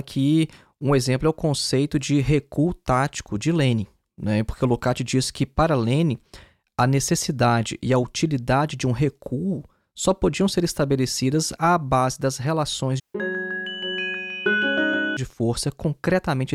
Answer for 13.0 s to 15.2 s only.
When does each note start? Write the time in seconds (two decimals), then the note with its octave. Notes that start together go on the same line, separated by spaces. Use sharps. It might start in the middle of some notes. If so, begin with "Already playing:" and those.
13.14 G#3
13.19 F#3 G#6
13.35 G#6
13.51 G#6
13.66 F#7
13.82 F#3 F#7
13.98 D#7
14.14 G#6
14.30 D#7
14.46 G#3 F#6
14.62 C#4 F#7
14.77 D#4 F#6
14.93 D#4 F#6